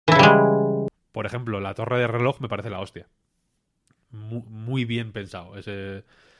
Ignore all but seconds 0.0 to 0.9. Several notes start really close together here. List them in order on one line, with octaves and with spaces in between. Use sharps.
E3 E4 C#3 G3 G#3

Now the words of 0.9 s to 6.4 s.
Por ejemplo la torre de reloj me parece la hostia. Muy, muy bien pensado ese,